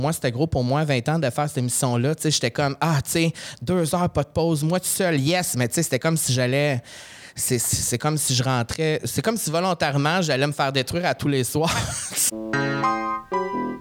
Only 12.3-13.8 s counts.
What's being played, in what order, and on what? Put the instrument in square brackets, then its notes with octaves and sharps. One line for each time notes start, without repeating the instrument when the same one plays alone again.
[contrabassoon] A2
[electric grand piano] C#3 G6 A#6
G5 C6 D#6
[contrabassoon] F#3 [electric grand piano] G4 B5
[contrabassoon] E1